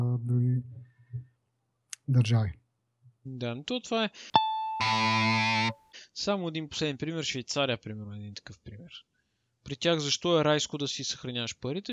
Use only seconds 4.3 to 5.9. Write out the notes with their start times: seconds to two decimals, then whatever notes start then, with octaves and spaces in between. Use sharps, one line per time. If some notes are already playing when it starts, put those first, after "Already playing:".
4.36 A5
4.81 A2